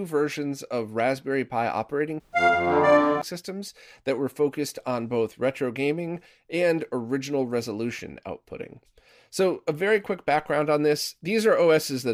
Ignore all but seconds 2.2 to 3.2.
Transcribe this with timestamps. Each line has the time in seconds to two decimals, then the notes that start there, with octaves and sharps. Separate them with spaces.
2.35 F2 F5
2.51 F2
2.67 D3
2.82 D3 D5